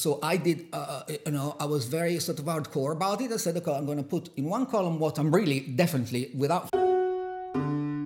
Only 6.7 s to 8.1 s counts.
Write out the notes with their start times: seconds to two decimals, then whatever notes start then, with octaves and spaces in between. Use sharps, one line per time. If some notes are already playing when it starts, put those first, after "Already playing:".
6.73 F#4
7.54 D3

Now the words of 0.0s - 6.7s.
So I did. Uh, you know, I was very sort of hardcore about it. I said, okay, I'm going to put in one column what I'm really definitely, without